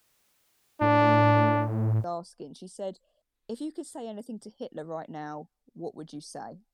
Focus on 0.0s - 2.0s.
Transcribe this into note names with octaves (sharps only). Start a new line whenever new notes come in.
A2 D4